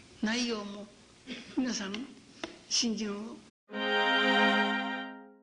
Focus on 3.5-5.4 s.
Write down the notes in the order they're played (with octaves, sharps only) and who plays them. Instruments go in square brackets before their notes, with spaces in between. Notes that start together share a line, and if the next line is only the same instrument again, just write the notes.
[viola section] G#3 C4 F5 G5 A#5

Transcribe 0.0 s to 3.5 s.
内容も皆さん信心を